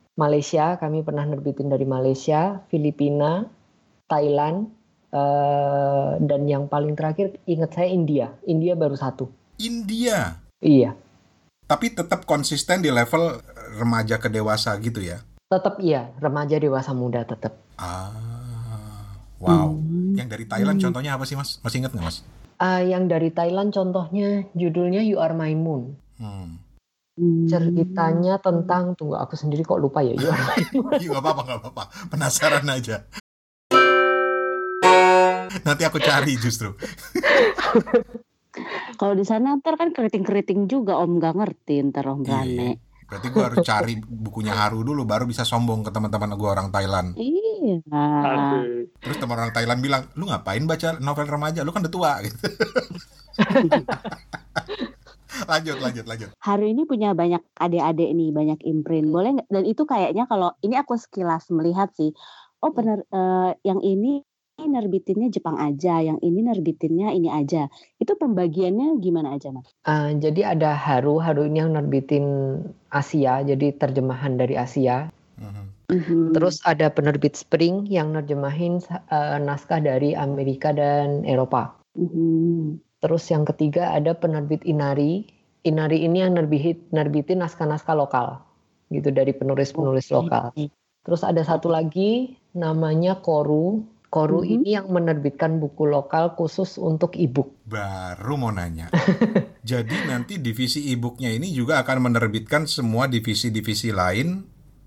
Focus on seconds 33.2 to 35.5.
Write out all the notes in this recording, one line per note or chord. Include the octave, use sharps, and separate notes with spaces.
C4 F#4 D5 E6 G6
F#3 A#4 C#5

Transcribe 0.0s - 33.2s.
Malaysia. Kami pernah nerbitin dari Malaysia, Filipina, Thailand, eh, dan yang paling terakhir ingat saya India. India baru satu. India. Iya, Tapi tetap konsisten di level remaja ke dewasa gitu ya. tetap iya, remaja dewasa muda tetap. Ah, wow. Hmm. Yang dari Thailand contohnya apa sih mas? Masih ingat nggak mas? Ah, yang dari Thailand contohnya judulnya You Are My Moon. Hmm. Ceritanya tentang tunggu aku sendiri kok lupa ya You Are My Moon. Iya nggak apa-apa nggak apa-apa. Penasaran aja.